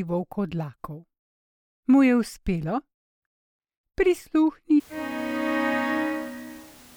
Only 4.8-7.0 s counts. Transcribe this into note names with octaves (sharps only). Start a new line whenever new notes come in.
B3 C#4 D#4